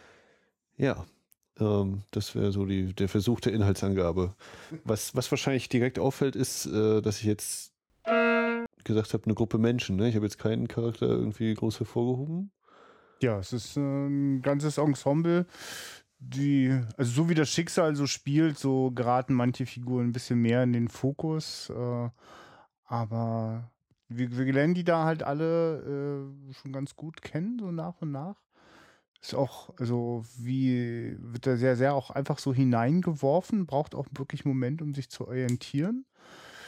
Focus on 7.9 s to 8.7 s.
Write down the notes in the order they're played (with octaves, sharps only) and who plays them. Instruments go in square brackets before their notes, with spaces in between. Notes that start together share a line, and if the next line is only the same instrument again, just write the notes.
[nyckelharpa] A#3 [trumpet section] E5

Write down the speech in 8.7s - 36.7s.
gesagt habe, eine Gruppe Menschen. Ne? Ich habe jetzt keinen Charakter irgendwie groß hervorgehoben. Ja, es ist ein ganzes Ensemble die, also so wie das Schicksal so spielt, so geraten manche Figuren ein bisschen mehr in den Fokus. Äh, aber wir, wir lernen die da halt alle äh, schon ganz gut kennen, so nach und nach. Ist auch, also wie wird da sehr, sehr auch einfach so hineingeworfen, braucht auch wirklich Moment, um sich zu orientieren.